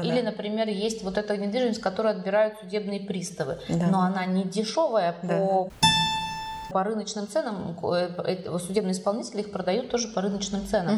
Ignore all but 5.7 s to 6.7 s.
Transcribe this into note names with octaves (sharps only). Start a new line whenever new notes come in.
A5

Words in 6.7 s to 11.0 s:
по рыночным ценам. Э, э, судебные исполнители их продают тоже по рыночным ценам.